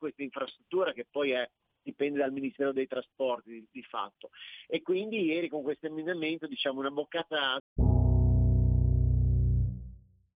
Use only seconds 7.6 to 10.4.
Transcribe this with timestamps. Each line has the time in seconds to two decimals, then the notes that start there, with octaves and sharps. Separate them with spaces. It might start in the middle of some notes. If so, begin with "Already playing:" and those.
7.78 B1 F#2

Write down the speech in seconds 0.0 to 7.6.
questa infrastruttura che poi è dipende dal Ministero dei Trasporti di, di, fatto. E quindi ieri con questo emendamento diciamo una boccata